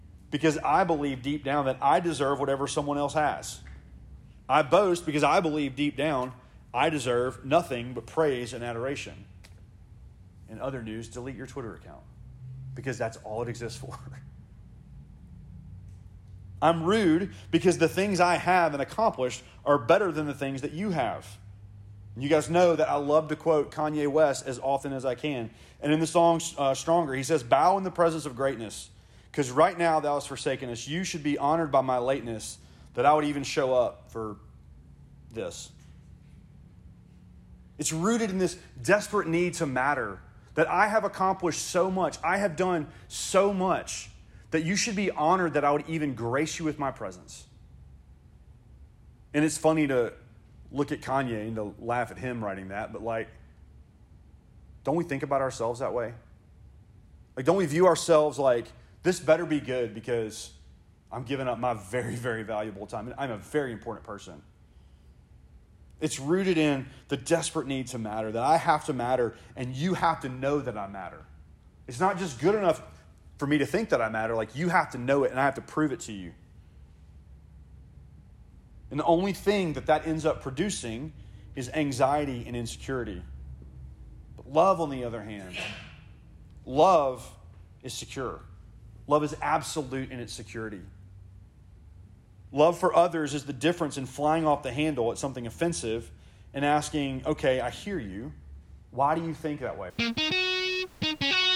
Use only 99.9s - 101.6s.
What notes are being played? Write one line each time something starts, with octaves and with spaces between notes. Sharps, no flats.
A#3
D#4
F#4
D#4
C#4
F#4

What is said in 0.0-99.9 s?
because I believe deep down that I deserve whatever someone else has. I boast because I believe deep down I deserve nothing but praise and adoration. In other news, delete your Twitter account because that's all it exists for. I'm rude because the things I have and accomplished are better than the things that you have. You guys know that I love to quote Kanye West as often as I can. And in the song uh, Stronger, he says, Bow in the presence of greatness, because right now thou hast forsaken us. You should be honored by my lateness, that I would even show up for this. It's rooted in this desperate need to matter, that I have accomplished so much, I have done so much, that you should be honored that I would even grace you with my presence. And it's funny to look at Kanye and to laugh at him writing that, but like, don't we think about ourselves that way? Like, don't we view ourselves like, this better be good because I'm giving up my very, very valuable time. And I'm a very important person. It's rooted in the desperate need to matter, that I have to matter, and you have to know that I matter. It's not just good enough for me to think that I matter, like, you have to know it, and I have to prove it to you. And the only thing that that ends up producing is anxiety and insecurity. But love, on the other hand, love is secure. Love is absolute in its security. Love for others is the difference in flying off the handle at something offensive and asking, okay, I hear you. Why do you think that way?